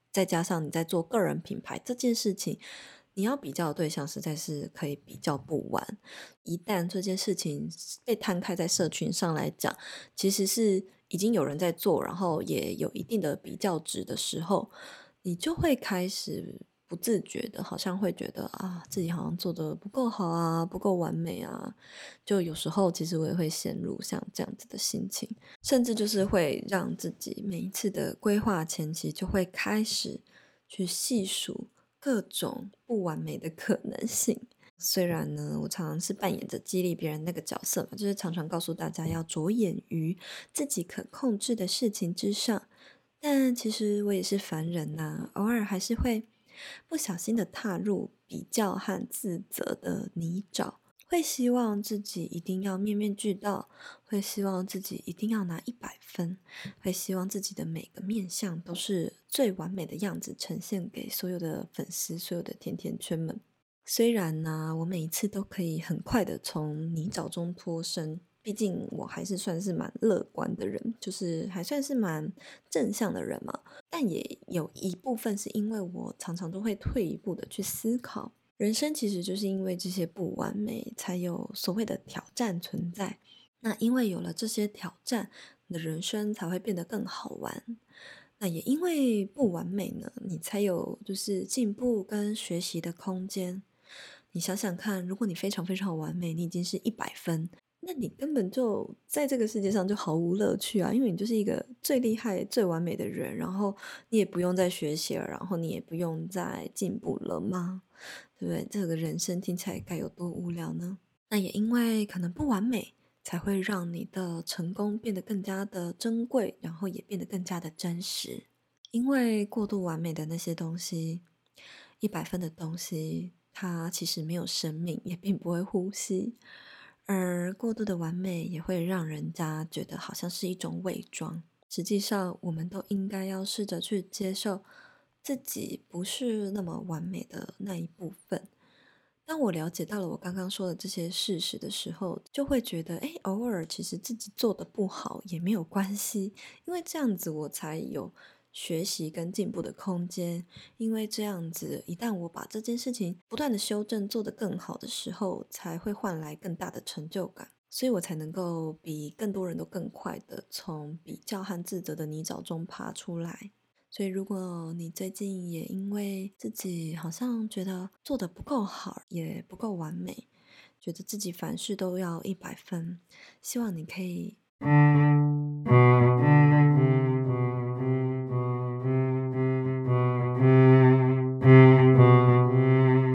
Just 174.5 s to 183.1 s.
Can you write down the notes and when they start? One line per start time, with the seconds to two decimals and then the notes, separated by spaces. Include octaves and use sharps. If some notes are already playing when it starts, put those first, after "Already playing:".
174.63 D3
175.67 B2
176.19 D3
176.72 C3
177.24 B2
177.76 C3
178.28 B2
178.81 C3
179.33 C3
179.86 B2
180.37 C3
181.43 C3
181.95 B2
182.47 C3